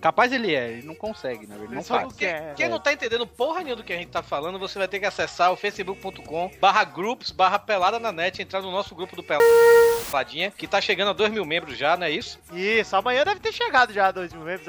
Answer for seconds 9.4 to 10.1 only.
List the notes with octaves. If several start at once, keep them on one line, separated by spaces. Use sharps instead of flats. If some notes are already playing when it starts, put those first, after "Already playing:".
Already playing: A#4